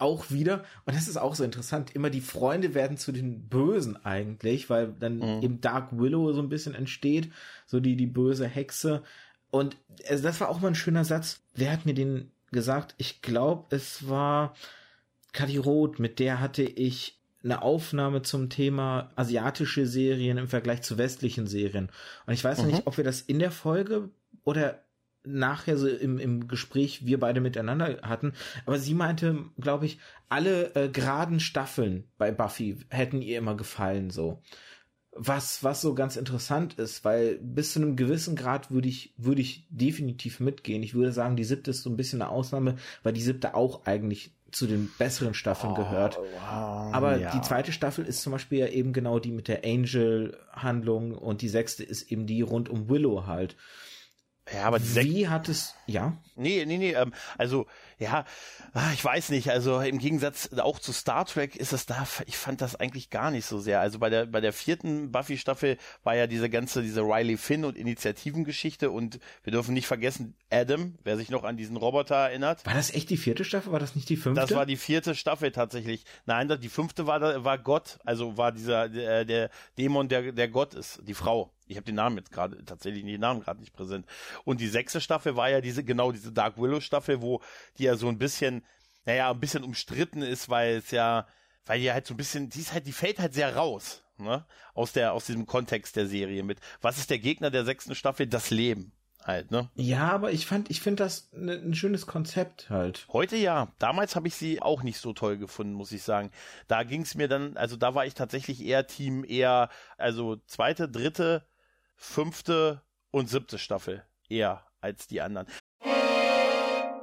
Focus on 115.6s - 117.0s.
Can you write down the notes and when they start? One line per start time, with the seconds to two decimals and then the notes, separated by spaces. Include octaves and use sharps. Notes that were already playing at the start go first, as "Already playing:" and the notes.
115.84 A#3 C4 C#4 C5 D#5 F5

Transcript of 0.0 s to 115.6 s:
auch wieder, und das ist auch so interessant, immer die Freunde werden zu den Bösen eigentlich, weil dann mhm. eben Dark Willow so ein bisschen entsteht, so die, die böse Hexe. Und also das war auch mal ein schöner Satz. Wer hat mir den gesagt? Ich glaube, es war Kati Roth, mit der hatte ich eine Aufnahme zum Thema asiatische Serien im Vergleich zu westlichen Serien. Und ich weiß mhm. nicht, ob wir das in der Folge oder nachher so im, im Gespräch wir beide miteinander hatten. Aber sie meinte, glaube ich, alle äh, geraden Staffeln bei Buffy hätten ihr immer gefallen so. Was, was so ganz interessant ist, weil bis zu einem gewissen Grad würde ich, würde ich definitiv mitgehen. Ich würde sagen, die siebte ist so ein bisschen eine Ausnahme, weil die siebte auch eigentlich zu den besseren Staffeln oh, gehört. Wow, Aber ja. die zweite Staffel ist zum Beispiel ja eben genau die mit der Angel-Handlung und die sechste ist eben die rund um Willow halt. Ja, aber Wie hat es, ja? Nee, nee, nee, ähm, also, ja, ah, ich weiß nicht, also im Gegensatz auch zu Star Trek ist es da, ich fand das eigentlich gar nicht so sehr. Also bei der, bei der vierten Buffy-Staffel war ja diese ganze, diese Riley Finn und Initiativengeschichte und wir dürfen nicht vergessen, Adam, wer sich noch an diesen Roboter erinnert. War das echt die vierte Staffel? War das nicht die fünfte? Das war die vierte Staffel tatsächlich. Nein, die fünfte war, war Gott, also war dieser, der, der Dämon, der, der Gott ist, die Frau. Ich habe den Namen jetzt gerade tatsächlich den Namen gerade nicht präsent. Und die sechste Staffel war ja diese genau diese Dark Willow Staffel, wo die ja so ein bisschen, naja, ein bisschen umstritten ist, weil es ja, weil die halt so ein bisschen, die ist halt, die fällt halt sehr raus, ne, aus der aus diesem Kontext der Serie mit. Was ist der Gegner der sechsten Staffel? Das Leben halt, ne? Ja, aber ich fand, ich finde das ne, ein schönes Konzept halt. Heute ja. Damals habe ich sie auch nicht so toll gefunden, muss ich sagen. Da ging es mir dann, also da war ich tatsächlich eher Team eher, also zweite, dritte, fünfte und siebte Staffel eher als die anderen.